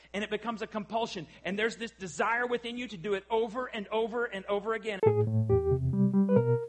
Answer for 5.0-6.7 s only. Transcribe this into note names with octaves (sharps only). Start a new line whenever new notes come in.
A4
A2 G#4
A2
E2 G4
C3
G3
G3
B4
B2 A#4